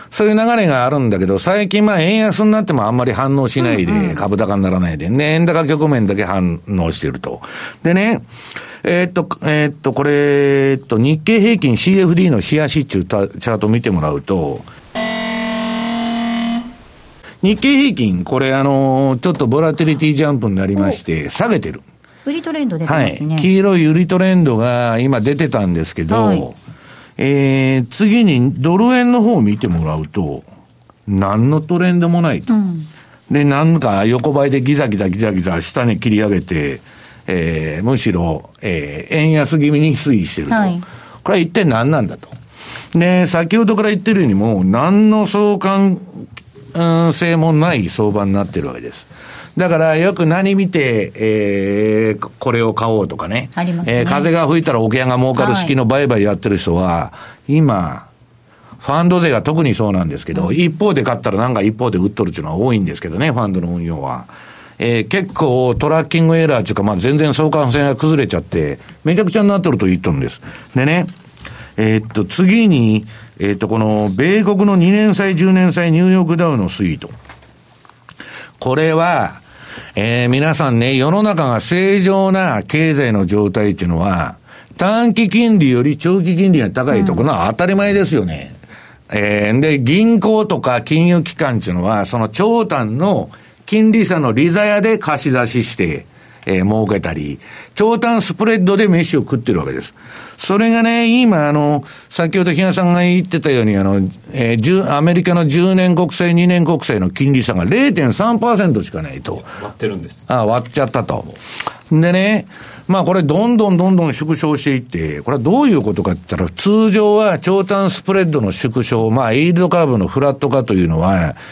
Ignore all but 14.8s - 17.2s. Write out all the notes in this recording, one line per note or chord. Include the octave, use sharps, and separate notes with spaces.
A#3 E5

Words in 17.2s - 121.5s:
日経平均、これあの、ちょっとボラテリティジャンプになりまして、下げてる。売りトレンド出てますね。はい。黄色い売りトレンドが今出てたんですけど、はいえー、次にドル円の方を見てもらうと、何のトレンドもないと。うん、で、なんか横ばいでギザギザギザギザ下に切り上げて、えー、むしろ、えー、円安気味に推移してると。はい、これは一体何なんだと。で、先ほどから言ってるようにもう、何の相関性もない相場になってるわけです。だからよく何見て、えー、これを買おうとかね。ありますね。えー、風が吹いたら桶屋が儲かる式の売買やってる人は、はい、今、ファンド税が特にそうなんですけど、うん、一方で買ったらなんか一方で売っとるっていうのは多いんですけどね、ファンドの運用は。えー、結構トラッキングエラーっていうか、まあ全然相関性が崩れちゃって、めちゃくちゃになってると言っとるんです。でね、えー、っと、次に、えー、っと、この、米国の2年債、10年債、ニューヨークダウの推移と。これは、えー、皆さんね、世の中が正常な経済の状態っていうのは、短期金利より長期金利が高いと、このは当たり前ですよね。えー、で、銀行とか金融機関っていうのは、その長短の金利差の利ザヤで貸し出しして、えー、儲けたり、長短スプレッドで飯を食ってるわけです。それがね、今、あの、先ほど比嘉さんが言ってたように、あの、えー、アメリカの10年国債、2年国債の金利差が0.3%しかないと。割ってるんです。あ割っちゃったと。でね、まあこれどんどんどんどん縮小していって、これはどういうことかって言ったら、通常は長短スプレッドの縮小、まあイールドカーブのフラット化というのは、